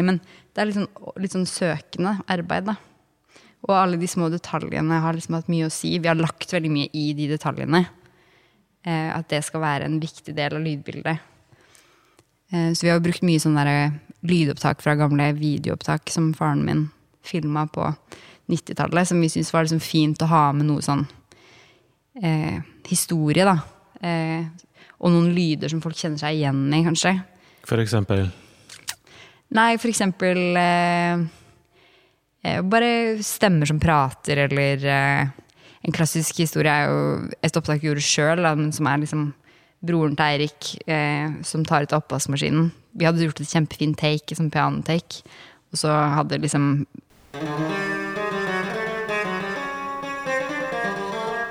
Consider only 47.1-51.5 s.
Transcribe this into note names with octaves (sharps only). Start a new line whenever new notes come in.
C#3
D#3
D3
D#3
G3
G#3
G3
F#3
G3
A#3
A3
A3
G#3
F#3
G3
C#4
C#4
C4
C#4
D4
C4
A#3
G3
G3
A3
A#3